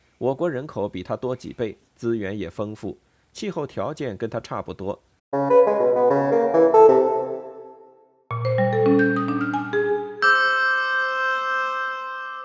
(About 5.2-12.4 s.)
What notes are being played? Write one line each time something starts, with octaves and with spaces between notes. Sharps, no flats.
C#3
B4
G#3
B2
B3
C#3
A#3
E3
A4
C3
A#2
C5
G3
A4
C#4
G6
D#6
D4
F6
G#5
G#4
C5 D6 E6 G6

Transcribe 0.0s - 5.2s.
我国人口比他多几倍，资源也丰富，气候条件跟他差不多，